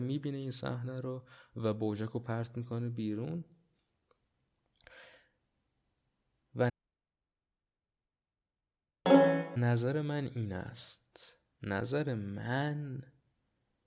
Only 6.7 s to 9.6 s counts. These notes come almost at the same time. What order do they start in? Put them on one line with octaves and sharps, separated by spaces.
F#3 C#4 E3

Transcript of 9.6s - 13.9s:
نظر من این است. نظر من